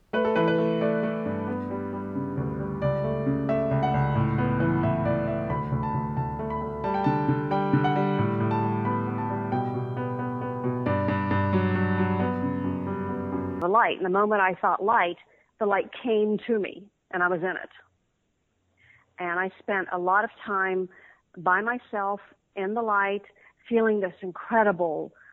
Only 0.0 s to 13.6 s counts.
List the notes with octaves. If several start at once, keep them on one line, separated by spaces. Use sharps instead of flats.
A3 B4
A4
E3 B4
B4
A3
A3 D5
A3
G2
B3
G3
G3
C#3
D2
G3
C#2 D5
A3
C#3
A3 E5
C#2
F#5
C#2
A2
B3
E3
A2 E5
A2 D5
E3 E5
D2 B5
D2
A5
D2
D2 A5
A3
B5
A3
G3 A5
G5
D3 A5
D3
G3 G5
D3
F#5
G3
A2
A2
A5
G3
B3 B5
B3
A5
G3
B2 G5
B2
B3
B3
B3
B2
G2 D5
G2
G2
F#3
F#3
F#3
B3
C#3
F#2
G3
B3
F#2